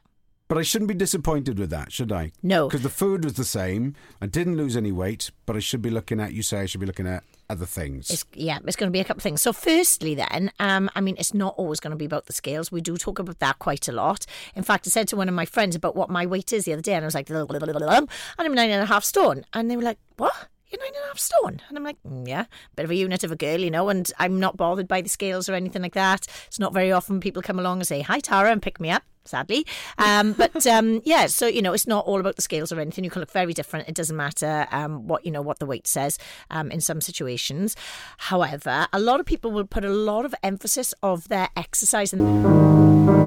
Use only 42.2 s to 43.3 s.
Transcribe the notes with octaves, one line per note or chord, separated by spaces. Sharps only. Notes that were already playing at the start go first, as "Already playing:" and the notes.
Already playing: G#2
D#3 G3
G#2
D#3 G3